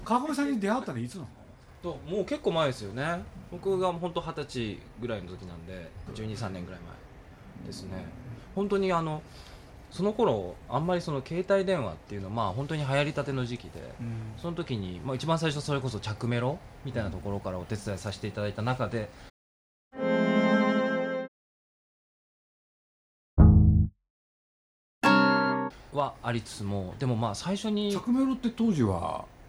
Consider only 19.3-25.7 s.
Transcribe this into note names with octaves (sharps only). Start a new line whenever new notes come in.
F3 G#3 A3 C4 C5
F1 D#2 G#2
C3 G3 D4 A#4 C#5 A5 F6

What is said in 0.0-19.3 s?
川上さんに出会ったのいつなの？ともう結構前ですよね。僕が本当二十歳ぐらいの時なんで123年ぐらい前ですね。本当にあのその頃あんまりその携帯電話っていうのはまあ本当に流行りたての時期で、その時に、まあ、一番最初それこそ着メロみたいなところからお手伝いさせていただいた中で